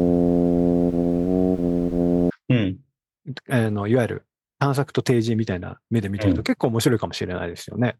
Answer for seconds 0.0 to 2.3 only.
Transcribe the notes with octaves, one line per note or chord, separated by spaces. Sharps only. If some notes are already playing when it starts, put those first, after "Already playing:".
Already playing: F2
F2
F#2
F2
F2